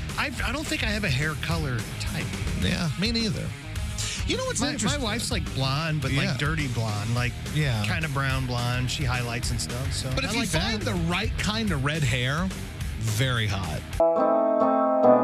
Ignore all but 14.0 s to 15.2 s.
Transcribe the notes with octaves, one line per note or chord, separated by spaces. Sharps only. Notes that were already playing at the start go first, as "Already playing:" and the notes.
Already playing: E3 E4
A3 C4 D#4
A3 C4 D#4
B2 G#3 B3 D4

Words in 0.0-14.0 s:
I, I don't think I have a hair color type. Yeah, me neither. You know what's my, interesting? My wife's like blonde, but Yeah. like dirty blonde, like Yeah. kind of brown blonde. She highlights and stuff. So, But if I you like find that. the right kind of red hair, very hot.